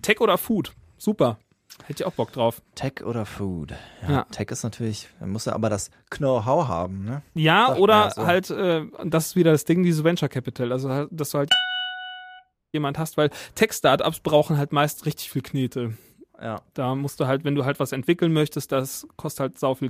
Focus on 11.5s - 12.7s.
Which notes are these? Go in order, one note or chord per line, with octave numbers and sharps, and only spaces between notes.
F#5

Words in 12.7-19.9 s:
jemand hast, weil Tech-Startups brauchen halt meist richtig viel Knete. Ja. Da musst du halt, wenn du halt was entwickeln möchtest, das kostet halt sau viel